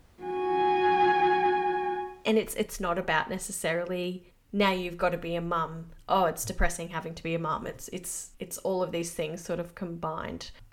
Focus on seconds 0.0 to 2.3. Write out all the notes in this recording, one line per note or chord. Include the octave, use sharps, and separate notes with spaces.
F#4 G#5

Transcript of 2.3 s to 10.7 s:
and it's it's not about necessarily now you've got to be a mum. Oh, it's depressing having to be a mum. It's it's it's all of these things sort of combined.